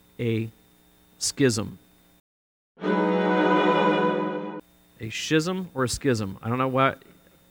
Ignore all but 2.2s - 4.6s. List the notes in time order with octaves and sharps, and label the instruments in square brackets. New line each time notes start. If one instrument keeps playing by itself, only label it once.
[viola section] E3 F#3 G#3 D#4 B4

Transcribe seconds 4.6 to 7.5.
A schism or a schism. I don't know what